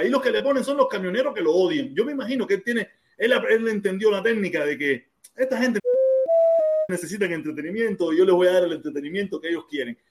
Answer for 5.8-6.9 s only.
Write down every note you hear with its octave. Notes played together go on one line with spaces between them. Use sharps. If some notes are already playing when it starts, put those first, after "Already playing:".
B4
C5
E5
D#5